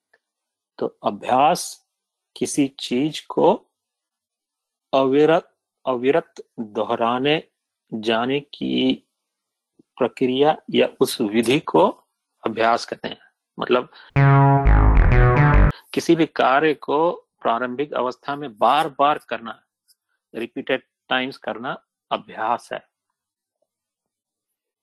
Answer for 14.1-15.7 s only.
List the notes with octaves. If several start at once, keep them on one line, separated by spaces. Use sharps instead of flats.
C#3
G#1
E1
B2
D3
G1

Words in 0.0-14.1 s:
तो अभ्यास किसी चीज़ को अविरत अविरत दोहराने जाने की प्रक्रिया या उस विधि को अभ्यास कहते हैं। मतलब